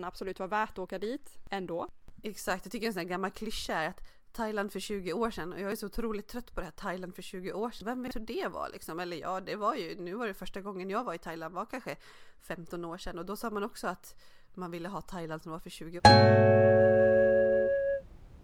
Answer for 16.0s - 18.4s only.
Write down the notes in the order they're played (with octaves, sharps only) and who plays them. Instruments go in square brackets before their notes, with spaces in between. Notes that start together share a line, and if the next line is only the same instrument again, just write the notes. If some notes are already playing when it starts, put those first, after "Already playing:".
[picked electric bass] G#2 B2 [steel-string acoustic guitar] A3 F#4 [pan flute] C#5 [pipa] G#5